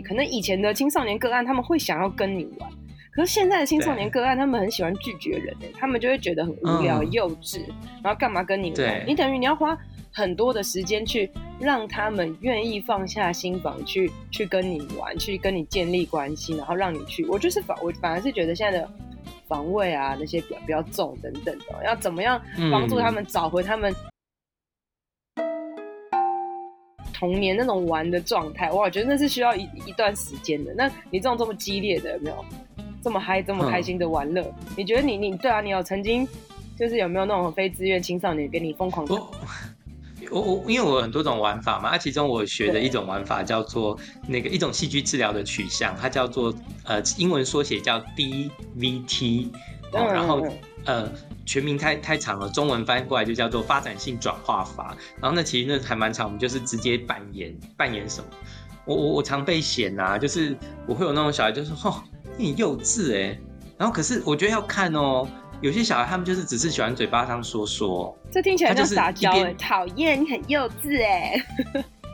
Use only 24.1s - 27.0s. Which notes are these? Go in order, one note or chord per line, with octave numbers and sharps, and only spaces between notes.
D#4 E5
G#4
F4 G5 A5